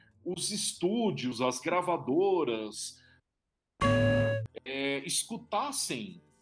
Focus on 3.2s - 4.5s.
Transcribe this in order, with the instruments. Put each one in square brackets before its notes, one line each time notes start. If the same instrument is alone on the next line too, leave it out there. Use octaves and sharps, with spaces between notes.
[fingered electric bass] G#1 D2 B3 [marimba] A2 [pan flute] C#5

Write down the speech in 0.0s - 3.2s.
os estúdios, as gravadoras,